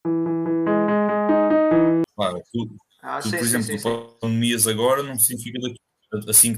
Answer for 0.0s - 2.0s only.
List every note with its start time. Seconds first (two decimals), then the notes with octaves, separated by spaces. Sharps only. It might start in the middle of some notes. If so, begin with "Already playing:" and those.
0.05 E3
0.26 E3
0.46 E3
0.66 G#3
0.88 G#3
1.09 G#3
1.29 D#4
1.50 D#4
1.71 E3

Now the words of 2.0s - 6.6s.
Claro, tu, ah, tu sim, por exemplo, tu pandemias agora não significa que a 5,